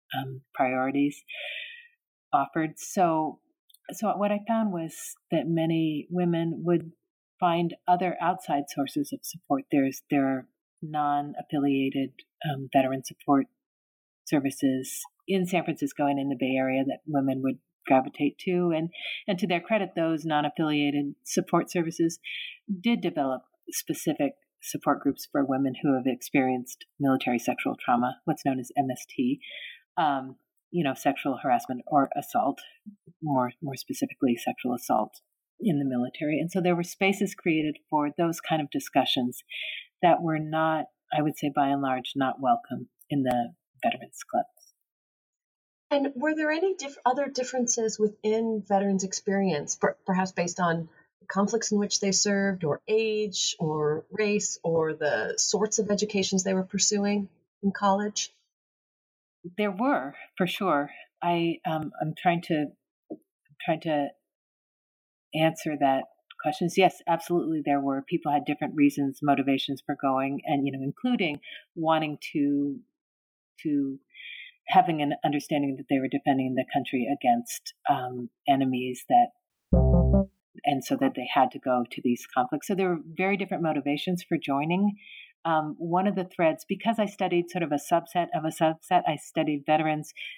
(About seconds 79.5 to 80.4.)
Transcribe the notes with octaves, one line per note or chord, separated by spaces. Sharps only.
C2 C3 F3
F3
G3